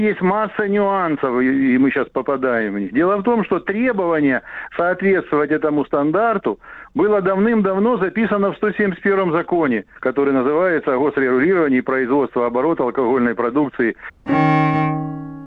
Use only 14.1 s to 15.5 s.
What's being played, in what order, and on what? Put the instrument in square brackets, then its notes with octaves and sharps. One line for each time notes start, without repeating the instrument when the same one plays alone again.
[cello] D#3 [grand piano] C#4